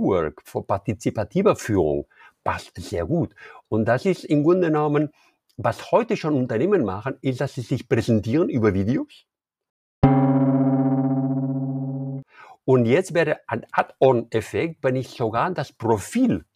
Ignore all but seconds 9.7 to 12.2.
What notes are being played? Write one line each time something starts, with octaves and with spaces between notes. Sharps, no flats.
C#3 C4